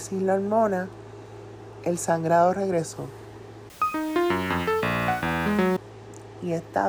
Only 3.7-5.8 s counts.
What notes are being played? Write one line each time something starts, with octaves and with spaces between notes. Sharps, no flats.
D#6
D#4
F4
F#2
F2
A4
A#1
F#5
E2
G#3
F#3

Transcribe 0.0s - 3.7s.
sin la hormona, el sangrado regresó.